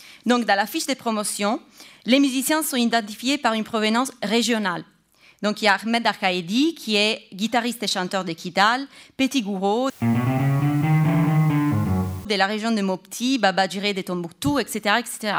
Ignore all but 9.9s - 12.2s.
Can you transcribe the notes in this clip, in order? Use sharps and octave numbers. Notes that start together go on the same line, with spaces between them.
A#2
B2
C3
C#3
D3
D#3
D3 E3
D#3
D3
G#2
F#2